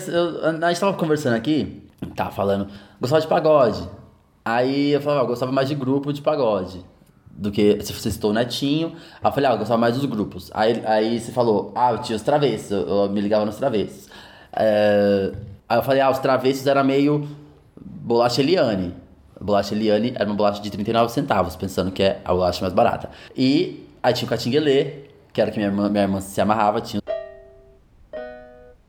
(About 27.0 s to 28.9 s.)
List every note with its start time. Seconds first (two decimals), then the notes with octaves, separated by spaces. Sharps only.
27.07 G4 D#5 E5
28.13 B3 D#5